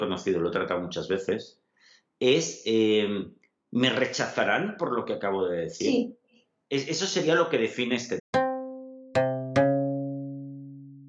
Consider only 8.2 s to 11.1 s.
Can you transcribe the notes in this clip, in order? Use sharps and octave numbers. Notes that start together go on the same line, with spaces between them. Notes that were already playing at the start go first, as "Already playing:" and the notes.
C4
C3
C#3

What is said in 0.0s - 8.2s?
he conocido, lo he tratado muchas veces, es, eh, ¿me rechazarán por lo que acabo de decir? Sí. eso sería lo que define este